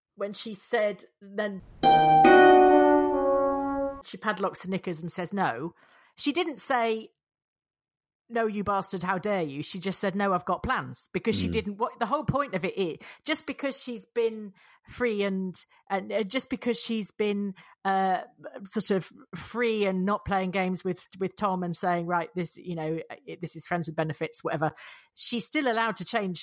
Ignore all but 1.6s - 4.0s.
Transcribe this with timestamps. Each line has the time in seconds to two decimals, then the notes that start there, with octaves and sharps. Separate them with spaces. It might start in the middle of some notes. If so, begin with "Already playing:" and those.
1.83 D#3 G5
2.24 D4 F#4 D#5
2.70 D4
3.12 C#4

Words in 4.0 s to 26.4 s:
she padlocks the knickers and says no. She didn't say, no, you bastard, how dare you? She just said, no, I've got plans because she Mm. didn't. What the whole point of it is just because she's been free and, and uh, just because she's been uh, sort of free and not playing games with, with Tom and saying, right, this, you know, it, this is friends with benefits, whatever. She's still allowed to change